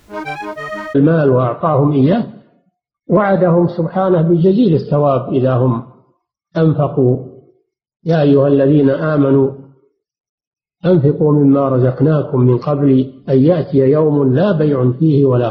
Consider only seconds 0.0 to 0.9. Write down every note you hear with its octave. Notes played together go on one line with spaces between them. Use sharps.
G#3 D#4
D3 G5
G#5
G#3 D#4
D3 D#5
G#3 D#4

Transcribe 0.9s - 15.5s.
المال وأعطاهم إياه وعدهم سبحانه بجزيل الثواب إذا هم أنفقوا. يا أيها الذين آمنوا أنفقوا مما رزقناكم من قبل أن يأتي يوم لا بيع فيه ولا